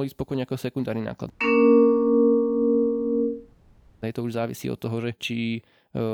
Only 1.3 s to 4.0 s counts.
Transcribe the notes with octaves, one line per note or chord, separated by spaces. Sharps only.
A#3 C#4 D4 A#4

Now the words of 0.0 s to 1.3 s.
ísť spokojne ako sekundárny náklad.